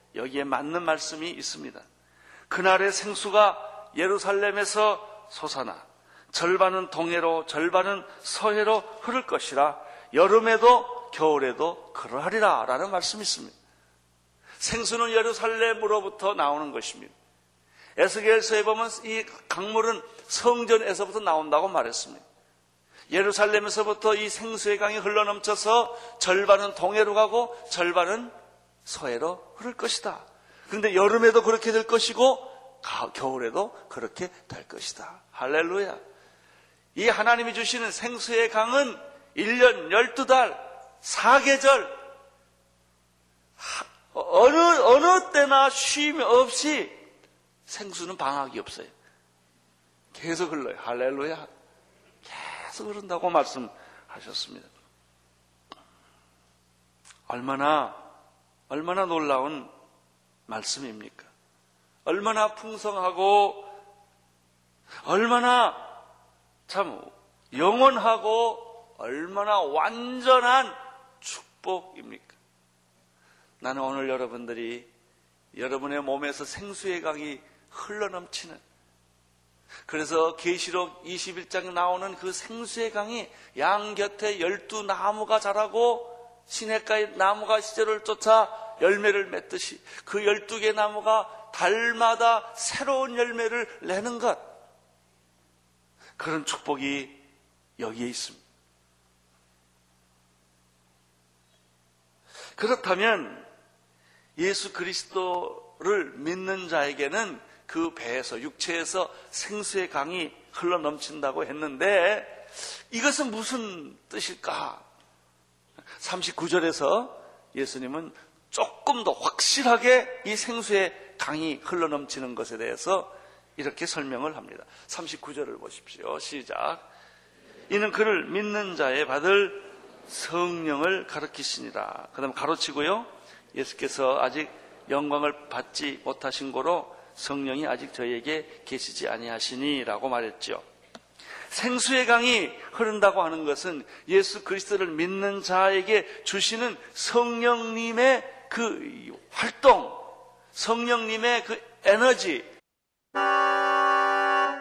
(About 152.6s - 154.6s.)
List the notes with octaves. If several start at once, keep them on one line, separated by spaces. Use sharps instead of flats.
C#4 G4 B4 C#5 D5